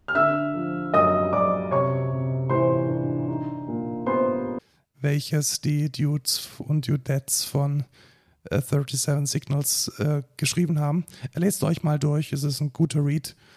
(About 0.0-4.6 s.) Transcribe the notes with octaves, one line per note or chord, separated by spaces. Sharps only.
F6
D3 E5 E6
F3
F#2 D#5 D#6
F#2 D5 D6
C3 C#5 C#6
C3
E3 C5 C6
D4
D#4
A#2
B3 C5 C6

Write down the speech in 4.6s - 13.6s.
welches die Dudes und Dudettes von äh, 37 Signals äh, geschrieben haben. Lest euch mal durch, es ist ein guter Read